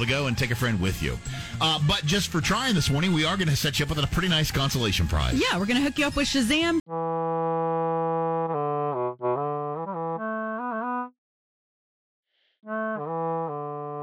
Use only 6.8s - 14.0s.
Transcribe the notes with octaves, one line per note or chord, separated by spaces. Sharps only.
E3
E3
D3
B2
B2
D3
E3
G3
E3
A3
B3
A3
B3
A3
D3
E3
D3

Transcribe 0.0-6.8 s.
to go and take a friend with you. Uh, but just for trying this morning, we are going to set you up with a pretty nice consolation prize. Yeah, we're going to hook you up with Shazam